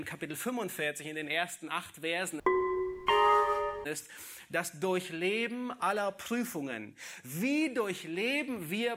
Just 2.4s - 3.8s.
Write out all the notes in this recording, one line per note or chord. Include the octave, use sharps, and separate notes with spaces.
F#4
G#4 D5 A#5 C6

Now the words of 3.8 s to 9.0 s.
ist, das Durchleben aller Prüfungen. Wie durchleben wir